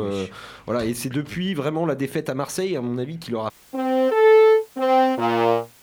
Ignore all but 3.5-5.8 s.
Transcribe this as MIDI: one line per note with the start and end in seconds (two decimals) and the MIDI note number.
3.74 4.10 60
4.11 4.56 69
4.77 5.12 60
5.18 5.58 46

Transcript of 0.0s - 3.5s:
euh, voilà et c'est depuis vraiment la défaite à Marseille à mon avis qui leur a